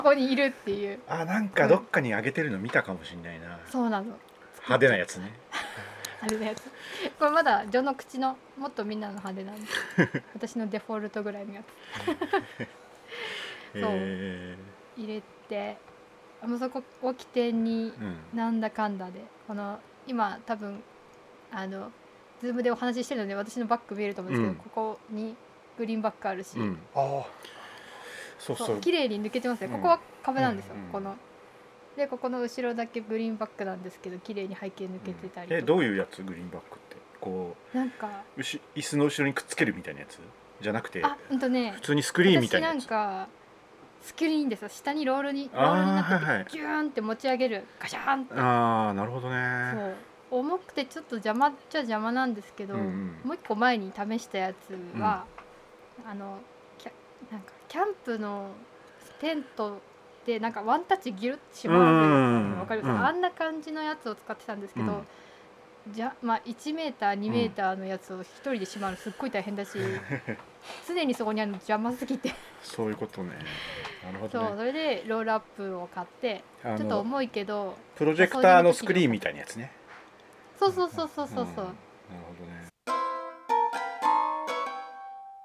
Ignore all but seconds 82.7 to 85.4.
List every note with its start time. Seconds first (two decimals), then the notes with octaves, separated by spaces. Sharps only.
82.87 E4 C5 E5 F5
83.49 A#4 A5
83.73 F5 G5 G#5 B5
84.02 D#4 C#5 A5 C6
84.47 B4 C#5 E5 C#6
84.66 G5